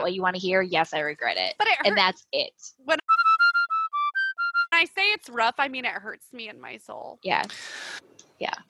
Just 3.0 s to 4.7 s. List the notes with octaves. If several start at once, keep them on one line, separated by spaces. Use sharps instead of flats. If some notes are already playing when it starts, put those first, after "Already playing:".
E6
F6
E6
F6
F6
E6
D6
G6
F6
F6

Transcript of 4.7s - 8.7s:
I say it's rough, I mean it hurts me in my soul Yeah. Yeah